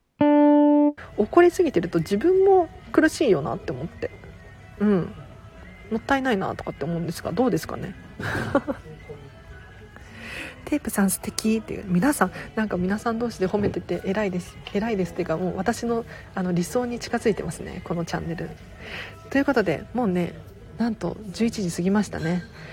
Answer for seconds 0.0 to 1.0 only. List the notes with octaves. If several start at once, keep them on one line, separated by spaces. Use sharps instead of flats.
D4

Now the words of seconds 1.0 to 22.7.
怒りすぎてると自分も苦しいよなって思って。うん。もったいないなとかって思うんですがどうですかね。テープさん素敵っていう皆さんなんか皆さん同士で褒めてて偉いです。偉いですっていうかもう私のあの理想に近づいてますねこのチャンネル。ということでもうね なんと11時過ぎましたね。